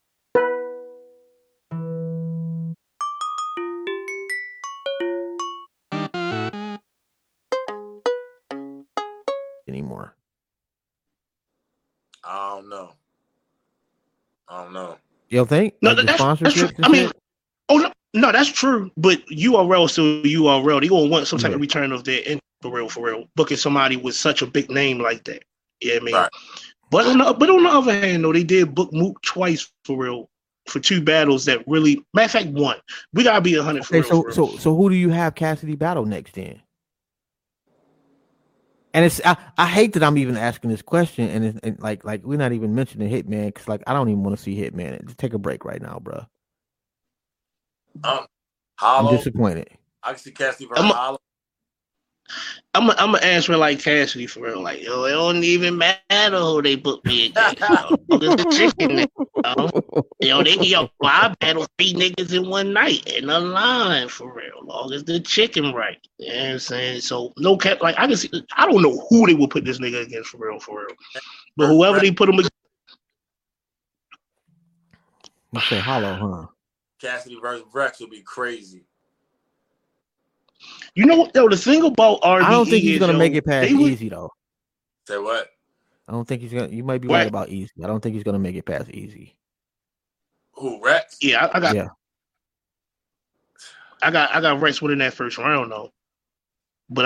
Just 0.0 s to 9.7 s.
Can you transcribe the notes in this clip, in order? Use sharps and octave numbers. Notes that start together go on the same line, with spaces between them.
B4
E3
D6
D#6
D#6
F4
G4
C#7
B6
C#6
C#5
F4
C#6
D#3 G3 D4
F3 F4
A2 E4 F#4
G#3
C5
G#3
B4
C#3
G#4
C#5